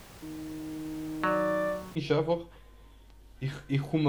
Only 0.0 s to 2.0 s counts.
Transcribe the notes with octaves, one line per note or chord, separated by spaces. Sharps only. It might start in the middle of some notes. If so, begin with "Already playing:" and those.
D#3
F#3 D5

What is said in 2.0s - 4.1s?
ist einfach, ich, ich komme